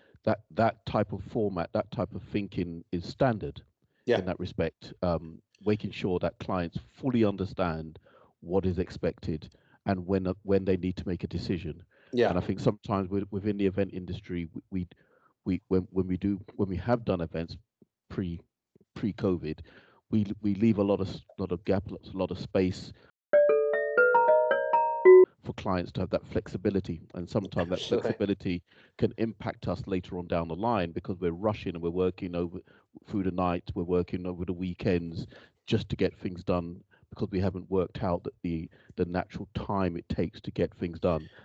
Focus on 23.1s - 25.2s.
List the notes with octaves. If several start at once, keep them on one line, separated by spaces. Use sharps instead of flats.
D5
A4
E5
B4
A#5
D#5
C#5
A#5
F#4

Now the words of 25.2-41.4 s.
for clients to have that flexibility, and sometimes that flexibility can impact us later on down the line because we're rushing and we're working over through the night, we're working over the weekends just to get things done because we haven't worked out that the the natural time it takes to get things done.